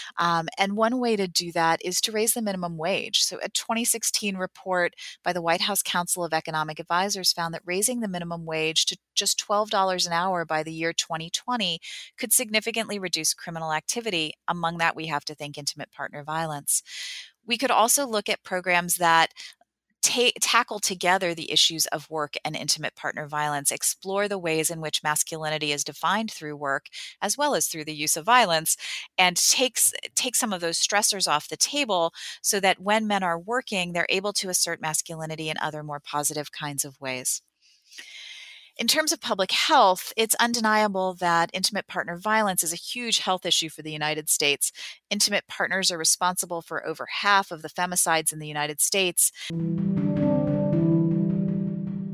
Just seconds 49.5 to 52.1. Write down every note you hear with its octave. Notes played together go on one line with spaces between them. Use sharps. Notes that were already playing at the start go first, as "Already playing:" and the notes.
Already playing: E3 E4
G3
G3
D3 G3 D4
G3 D4
C4
D3
D3 D4
G3
D3 E3 E4
G3
G3
G3
G3
G3
G3